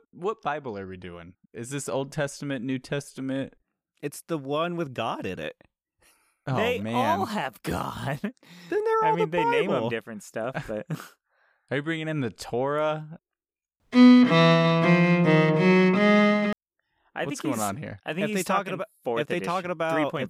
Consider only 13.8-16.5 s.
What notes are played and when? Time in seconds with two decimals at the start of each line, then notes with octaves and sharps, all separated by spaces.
13.94 B3
14.27 E3
14.82 F3
15.24 D#3
15.58 F#3
15.97 G#3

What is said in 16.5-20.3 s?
I What's think going he's- on here? I think If he's they talking about- fourth if they edition, talking about- three point